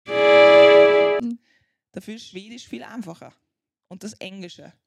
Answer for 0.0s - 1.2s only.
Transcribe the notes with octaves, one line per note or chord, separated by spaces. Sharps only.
E4 G#4 D5